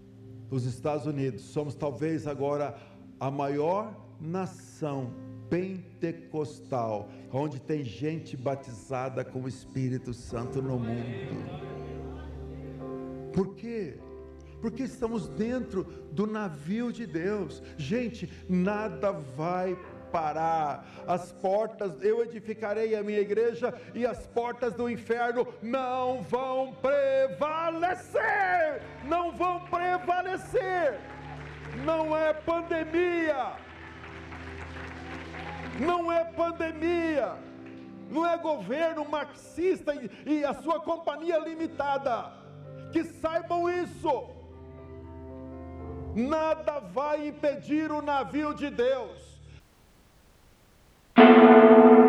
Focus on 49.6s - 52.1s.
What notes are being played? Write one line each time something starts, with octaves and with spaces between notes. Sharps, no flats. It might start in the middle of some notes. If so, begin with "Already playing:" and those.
A#3 B3 F4 A4 E5 F#5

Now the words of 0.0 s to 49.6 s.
os Estados Unidos. Somos talvez agora a maior nação pentecostal, onde tem gente batizada com o Espírito Santo no mundo. Por quê? Porque estamos dentro do navio de Deus. Gente, nada vai parar. As portas, eu edificarei a minha igreja e as portas do inferno não vão prevalecer. Não vão prevalecer. Não é pandemia não é pandemia, não é governo marxista e, e a sua companhia limitada. Que saibam isso. Nada vai impedir o navio de Deus.